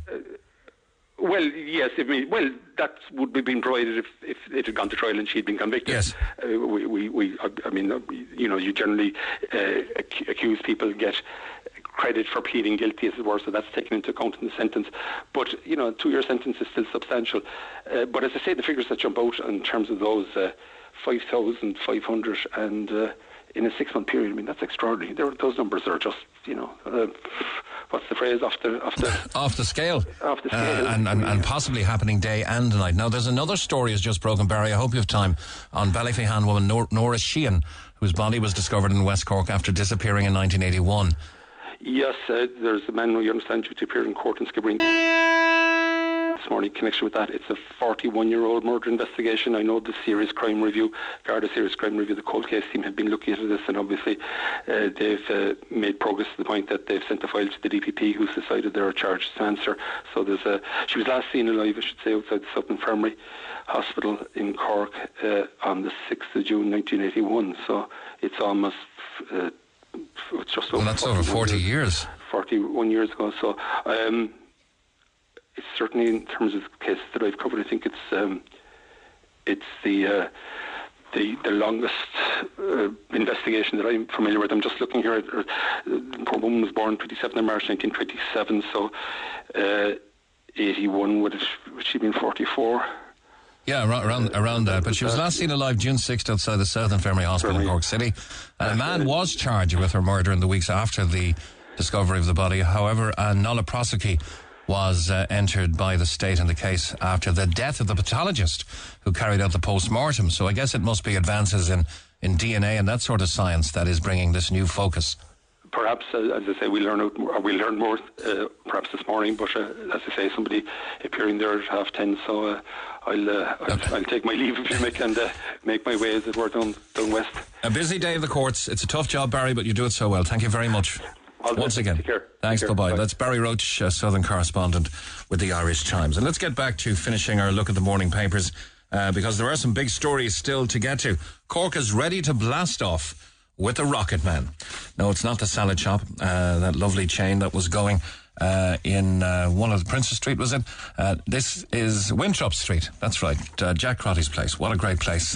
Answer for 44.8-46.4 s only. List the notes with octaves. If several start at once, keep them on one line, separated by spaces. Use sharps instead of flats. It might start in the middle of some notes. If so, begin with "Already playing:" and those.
Already playing: E4